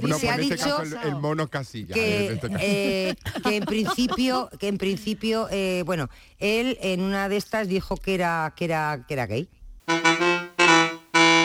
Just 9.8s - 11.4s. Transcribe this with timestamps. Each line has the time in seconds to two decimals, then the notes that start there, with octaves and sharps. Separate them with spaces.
9.88 E3
10.04 E3
10.20 F3
10.59 F3
10.67 E3
11.14 E3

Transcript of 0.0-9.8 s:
No, se ha pues en este dicho el, mono es Casilla. que, este eh, que en principio que en principio eh, bueno él en una de estas dijo que era que era que era gay